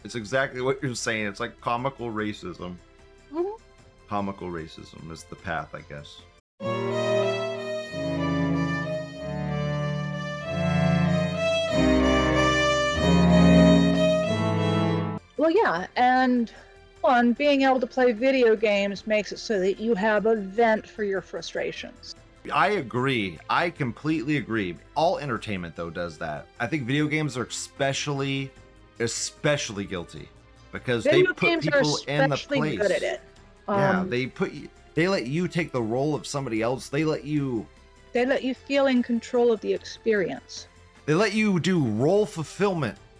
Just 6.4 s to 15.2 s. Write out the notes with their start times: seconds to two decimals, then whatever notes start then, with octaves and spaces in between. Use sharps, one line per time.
6.63 A#2 G3 C#5
6.94 D#5
7.26 E5
7.58 D#5
7.90 F2 C#3 E3
8.22 D5
8.54 D5
8.85 D#5
9.16 D2 D3 F#3
9.49 D5
10.12 D5
10.44 F#2 D3 F3 E5
11.08 D#5
11.39 E5
11.71 C2 C3 D#3 D#5
12.03 D5
12.35 D5
12.98 D#2 C#3 F3 D#5
13.30 D#5
13.94 D#5
14.25 G#2 E3 A3 E5
14.57 E5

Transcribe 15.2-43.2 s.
Well, yeah, and one, being able to play video games makes it so that you have a vent for your frustrations. I agree. I completely agree. All entertainment though does that. I think video games are especially especially guilty because Video they put people in the place. good at it. yeah, Um, they put you they let you take the role of somebody else. They let you they let you feel in control of the experience. they let you do role fulfillment.